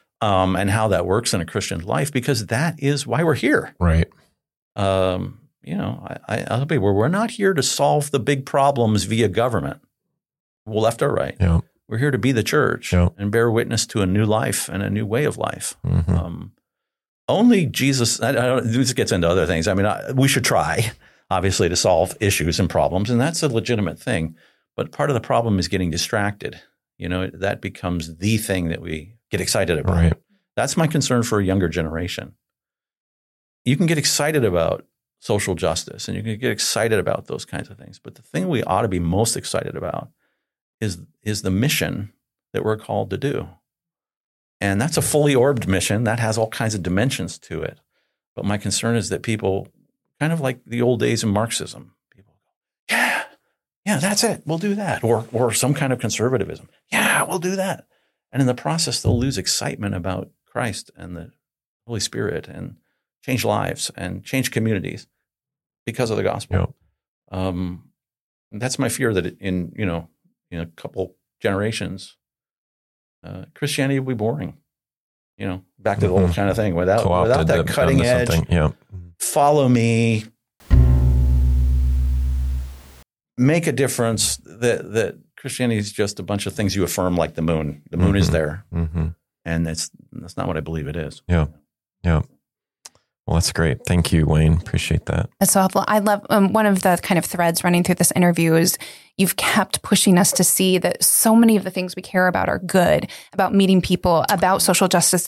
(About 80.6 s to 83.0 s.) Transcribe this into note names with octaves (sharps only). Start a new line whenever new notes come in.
C2 B2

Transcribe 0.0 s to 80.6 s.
Um, and how that works in a Christian life, because that is why we're here. Right. Um, you know, I, I, will be where we're not here to solve the big problems via government, left or right. Yeah. We're here to be the church yeah. and bear witness to a new life and a new way of life. Mm-hmm. Um, only Jesus. I, I, don't. This gets into other things. I mean, I, we should try, obviously, to solve issues and problems, and that's a legitimate thing. But part of the problem is getting distracted you know, that becomes the thing that we get excited about. Right. That's my concern for a younger generation. You can get excited about social justice and you can get excited about those kinds of things. But the thing we ought to be most excited about is, is the mission that we're called to do. And that's a fully orbed mission that has all kinds of dimensions to it. But my concern is that people, kind of like the old days of Marxism, people go, yeah, yeah, that's it. We'll do that. Or, or some kind of conservatism. Yeah, we'll do that. And in the process, they'll lose excitement about Christ and the Holy Spirit and change lives and change communities because of the gospel. Yep. Um, that's my fear that in, you know, in a couple generations, uh, Christianity will be boring. You know, back to the mm-hmm. old kind of thing without, without that cutting edge. Yep. Follow me,